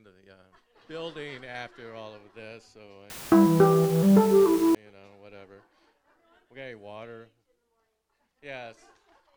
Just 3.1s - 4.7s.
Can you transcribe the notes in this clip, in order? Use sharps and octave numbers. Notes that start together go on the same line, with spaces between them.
G3 E4
E3
G4
E3
G3
A4
G4
E4
E4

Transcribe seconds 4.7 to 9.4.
you know, whatever. Okay, water. Yes.